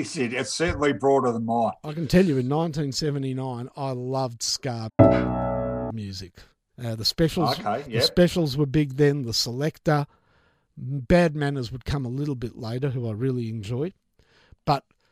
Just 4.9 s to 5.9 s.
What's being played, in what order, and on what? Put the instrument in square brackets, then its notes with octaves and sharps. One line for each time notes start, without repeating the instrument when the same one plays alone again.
[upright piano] B1 E5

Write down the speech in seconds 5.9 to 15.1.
music. Uh, the specials, okay, yep. the specials were big then. The Selecter, Bad Manners would come a little bit later, who I really enjoyed, but